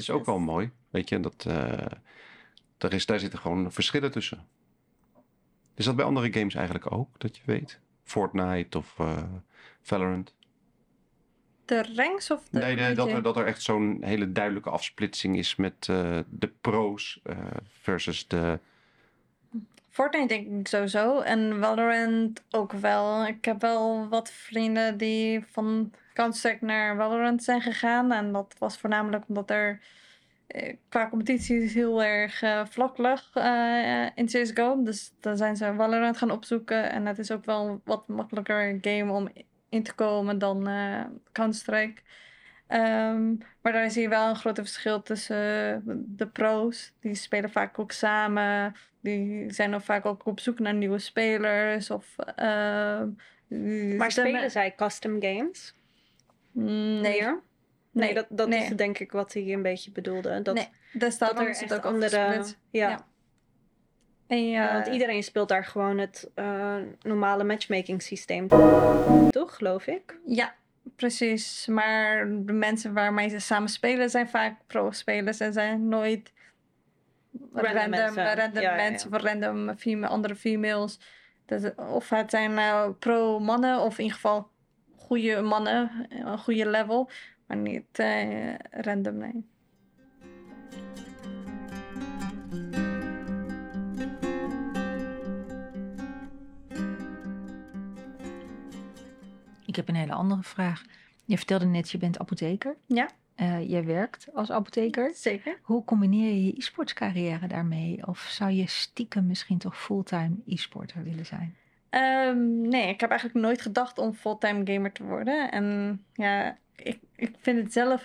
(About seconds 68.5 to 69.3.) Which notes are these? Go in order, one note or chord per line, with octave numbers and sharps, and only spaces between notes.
D2 G#2 B4 D#5
D3 A#3 B3 D#4